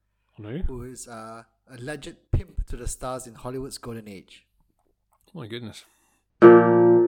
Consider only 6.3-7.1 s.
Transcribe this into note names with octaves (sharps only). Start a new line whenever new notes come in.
A#2 F3 A#3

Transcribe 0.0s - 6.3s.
Oh, no. who is uh, alleged pimp to the stars in Hollywood's golden age. My goodness.